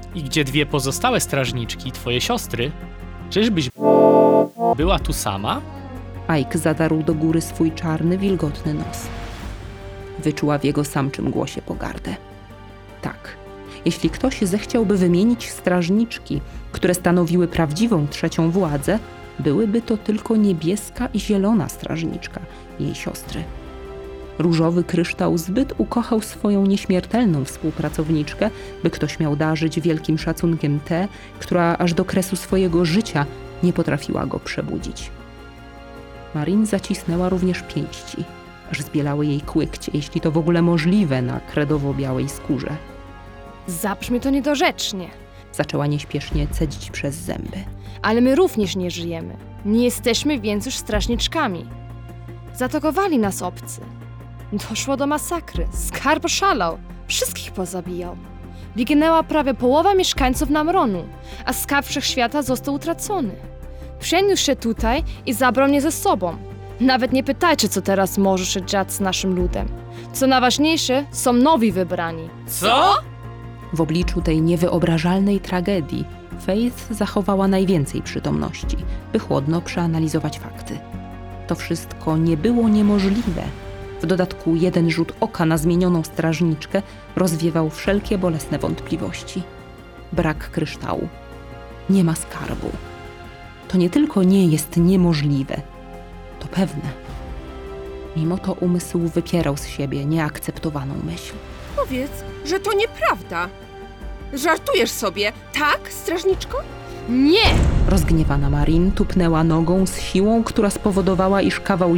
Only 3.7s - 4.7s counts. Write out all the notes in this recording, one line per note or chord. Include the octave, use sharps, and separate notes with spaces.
C3 F3 A3 D4
F3 A#3